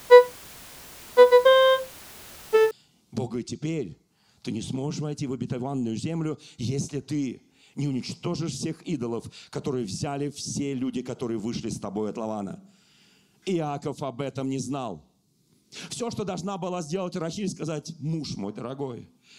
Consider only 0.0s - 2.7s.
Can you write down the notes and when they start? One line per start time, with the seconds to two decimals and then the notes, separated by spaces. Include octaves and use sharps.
0.11 B4
1.18 B4
1.31 B4
1.45 C5
2.53 A4